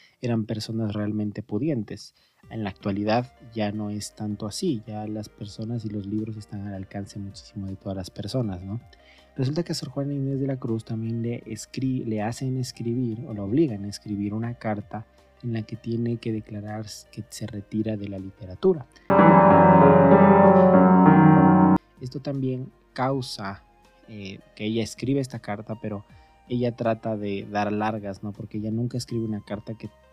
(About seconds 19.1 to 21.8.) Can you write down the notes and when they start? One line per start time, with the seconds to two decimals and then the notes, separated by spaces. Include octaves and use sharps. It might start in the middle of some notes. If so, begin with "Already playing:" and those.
Already playing: F#2 C#3 G3
19.19 E3
19.50 F#2
19.81 C#3
20.11 G3
20.43 F#3
20.73 F#2
21.06 D#3
21.36 F#2